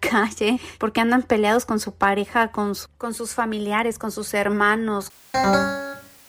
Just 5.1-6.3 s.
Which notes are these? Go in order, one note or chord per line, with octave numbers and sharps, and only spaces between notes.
C4
G3
C#4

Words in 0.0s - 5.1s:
calle, porque andan peleados con su pareja, con, sus familiares, con sus hermanos,